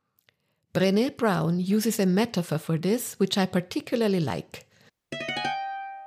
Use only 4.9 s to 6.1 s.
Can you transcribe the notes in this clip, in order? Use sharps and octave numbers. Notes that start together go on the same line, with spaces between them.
E5
D#5
F#5
G#5
G5